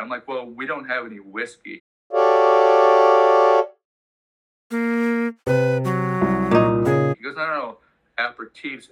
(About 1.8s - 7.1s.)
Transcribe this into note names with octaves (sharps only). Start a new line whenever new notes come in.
F#4 G4 A4 C#5 D5 F5
A#3
C3 B4
F#3
C2
A#2 D#4
C#3 G#4